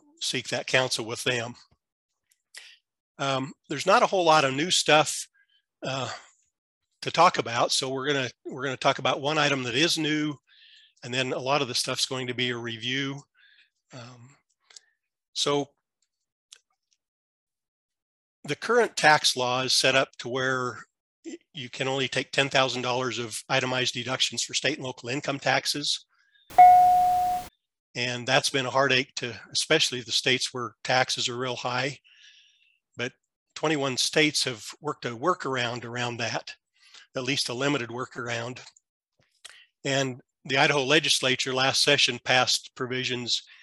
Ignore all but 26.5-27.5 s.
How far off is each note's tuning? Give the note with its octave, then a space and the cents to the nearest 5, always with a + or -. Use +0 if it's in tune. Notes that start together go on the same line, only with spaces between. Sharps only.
F#5 -35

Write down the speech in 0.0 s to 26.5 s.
seek that counsel with them um, there's not a whole lot of new stuff uh, to talk about. So we're gonna we're gonna talk about one item that is new, and then a lot of the stuff's going to be a review. Um, so the current tax law is set up to where you can only take $10,000 of itemized deductions for state and local income taxes.